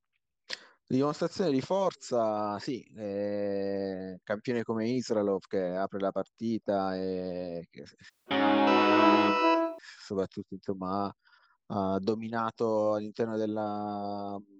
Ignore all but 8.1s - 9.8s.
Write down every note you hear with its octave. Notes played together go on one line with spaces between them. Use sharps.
G#2 C#4 D#4 F#4
B4 E6
E4
E4